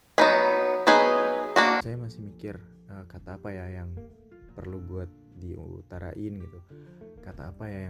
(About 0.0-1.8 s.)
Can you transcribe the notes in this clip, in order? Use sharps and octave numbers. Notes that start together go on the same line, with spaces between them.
F#3 B3 D#4 G#4 B4
F#3 B3 D#4 G#4 B4
A#3 D4 F#4